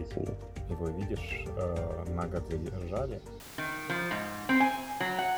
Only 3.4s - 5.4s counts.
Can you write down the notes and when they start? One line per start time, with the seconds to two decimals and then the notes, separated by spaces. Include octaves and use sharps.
3.58 D#3
3.90 F3
4.11 G#2
4.49 C4
4.60 G#5
5.00 F#3
5.18 F#5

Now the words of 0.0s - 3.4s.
Его, видишь, э, на год задержали,